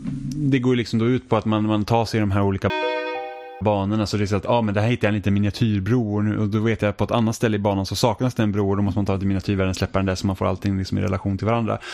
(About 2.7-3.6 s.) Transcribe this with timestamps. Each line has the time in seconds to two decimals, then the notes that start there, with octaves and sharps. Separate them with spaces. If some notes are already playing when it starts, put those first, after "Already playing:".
Already playing: D#4 F#4
2.82 B4
3.15 G5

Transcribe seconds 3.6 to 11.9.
banorna. Så det är så att ah, men det här hittar jag en liten miniatyrbro och, nu, och då vet jag att på ett annat ställe i banan så saknas det en bro och då måste man ta till miniatyrvärlden, släppa den där så man får allting liksom i relation till varandra.